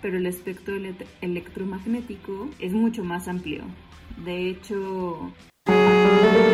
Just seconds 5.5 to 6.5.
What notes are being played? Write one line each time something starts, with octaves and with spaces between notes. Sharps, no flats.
F#3 G#4
F#3
G3
A3 A4
A#3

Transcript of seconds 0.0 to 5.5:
pero el espectro electromagnético es mucho más amplio. De hecho,